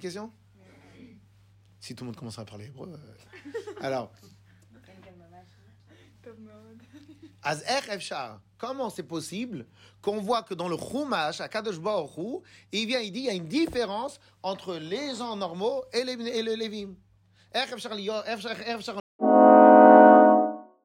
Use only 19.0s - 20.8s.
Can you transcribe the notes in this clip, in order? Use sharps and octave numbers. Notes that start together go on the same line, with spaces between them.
A3 C4 D4 D#4 F#4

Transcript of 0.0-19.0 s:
question? Si tout le monde commence à parler hébreu. Alors. אז איך אפשר, comment c'est possible qu'on voit que dans le Chumash, à Kadosh Baruch Hu, il vient, il dit, il y a une différence entre les gens normaux et les, et les Lévim. איך אפשר, להיות, איך אפשר